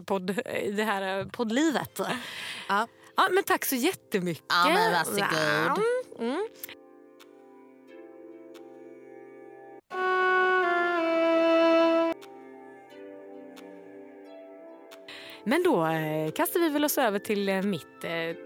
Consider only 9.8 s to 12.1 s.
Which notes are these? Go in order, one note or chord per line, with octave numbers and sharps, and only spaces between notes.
F#4
F4
E4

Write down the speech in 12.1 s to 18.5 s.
Men då eh, kastar vi väl oss över till eh, mitt, eh,